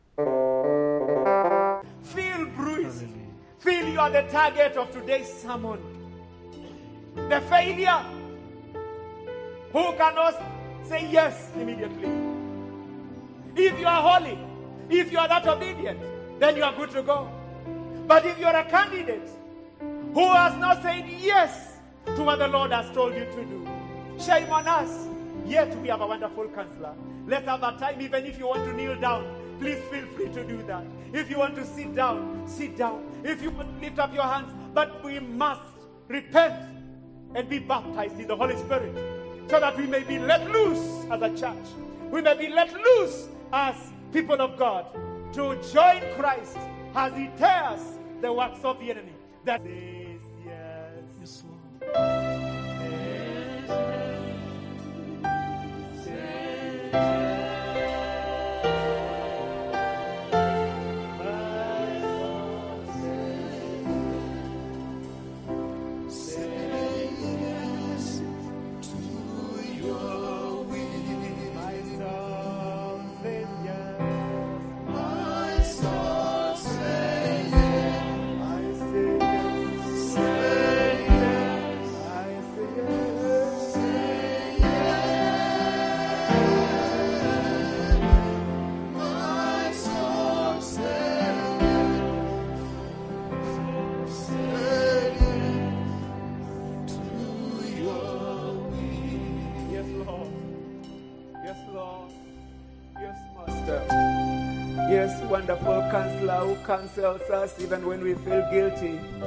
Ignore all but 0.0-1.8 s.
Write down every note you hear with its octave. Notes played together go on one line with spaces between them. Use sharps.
D3
C3
D3
C3
D3
C3
G3
F3
G3